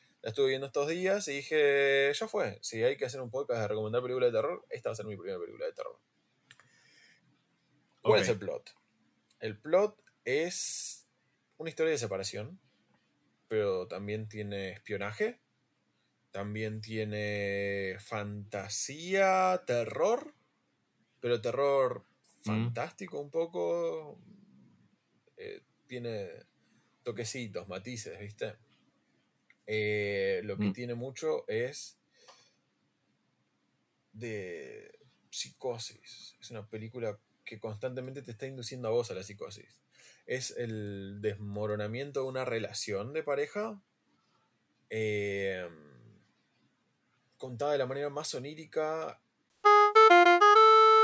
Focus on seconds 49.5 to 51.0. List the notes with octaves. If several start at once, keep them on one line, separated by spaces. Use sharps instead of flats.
G#4
A4
F4
F4
G#4
A4